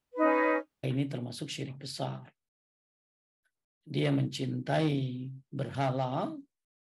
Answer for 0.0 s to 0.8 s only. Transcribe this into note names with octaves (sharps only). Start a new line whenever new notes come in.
C#4 D#4 B4